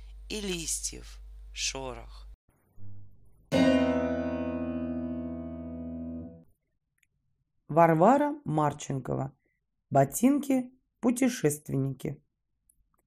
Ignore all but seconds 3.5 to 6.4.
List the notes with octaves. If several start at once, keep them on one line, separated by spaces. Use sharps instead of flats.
E2 B3 C4 D#4 F5 A#5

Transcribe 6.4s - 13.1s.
Варвара Марченкова. Ботинки-путешественники.